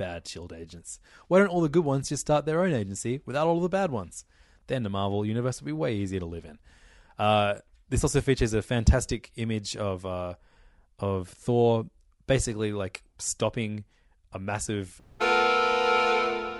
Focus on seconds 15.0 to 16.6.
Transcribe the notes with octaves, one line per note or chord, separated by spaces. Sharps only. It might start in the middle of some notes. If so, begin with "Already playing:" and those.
A3 B3 F4 A4 A#4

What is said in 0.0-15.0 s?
bad Shield agents. Why don't all the good ones just start their own agency without all the bad ones? Then the Marvel universe would be way easier to live in. Uh, this also features a fantastic image of uh, of Thor basically like stopping a massive